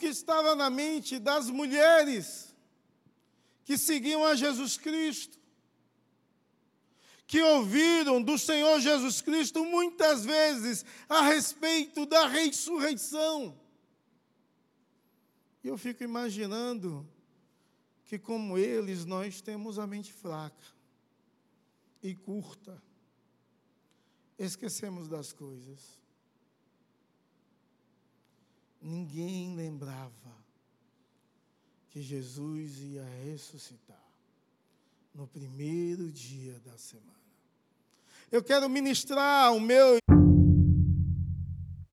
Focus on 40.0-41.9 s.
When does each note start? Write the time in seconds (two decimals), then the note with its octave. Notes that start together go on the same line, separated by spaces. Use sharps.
40.09 F#1 E2 F3 D4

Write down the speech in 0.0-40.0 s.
que estava na mente das mulheres que seguiam a Jesus Cristo? Que ouviram do Senhor Jesus Cristo muitas vezes a respeito da ressurreição. E eu fico imaginando que, como eles, nós temos a mente fraca e curta. Esquecemos das coisas. Ninguém lembrava que Jesus ia ressuscitar no primeiro dia da semana. Eu quero ministrar ao meu